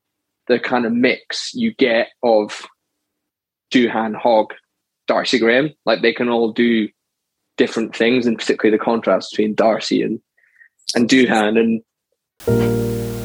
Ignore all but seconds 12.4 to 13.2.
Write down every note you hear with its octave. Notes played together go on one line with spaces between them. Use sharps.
A#1 A#2 G3 A#4